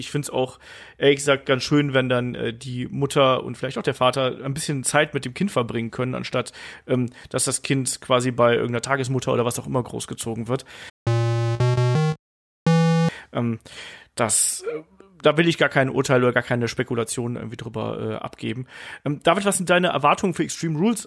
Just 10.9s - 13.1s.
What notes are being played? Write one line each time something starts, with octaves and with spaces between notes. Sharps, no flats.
A#2
B2
B2
D#3
E3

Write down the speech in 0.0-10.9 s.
Ich finde es auch, ehrlich gesagt, ganz schön, wenn dann äh, die Mutter und vielleicht auch der Vater ein bisschen Zeit mit dem Kind verbringen können, anstatt ähm, dass das Kind quasi bei irgendeiner Tagesmutter oder was auch immer großgezogen wird.